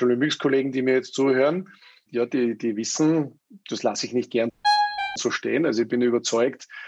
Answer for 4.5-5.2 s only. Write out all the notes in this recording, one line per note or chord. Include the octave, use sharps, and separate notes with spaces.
G#5
G5